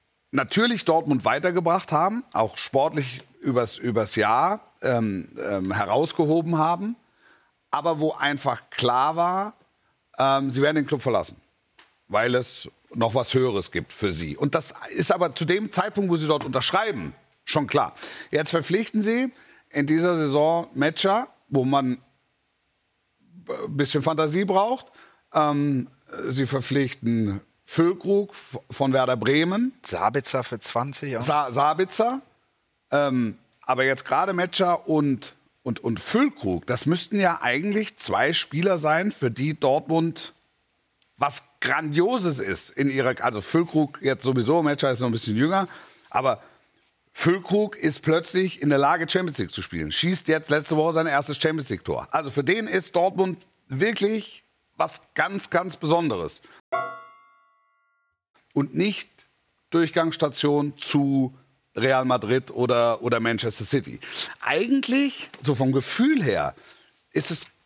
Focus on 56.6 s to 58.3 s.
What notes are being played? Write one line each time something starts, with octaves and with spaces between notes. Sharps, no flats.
E5 F5 C#6